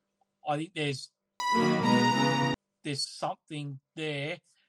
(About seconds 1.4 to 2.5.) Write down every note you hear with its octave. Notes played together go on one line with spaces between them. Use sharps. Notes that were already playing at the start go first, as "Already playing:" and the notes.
Already playing: B5
D#3 F#3 A#3
B2 G#3 B3 A#5
C#3 E3 B3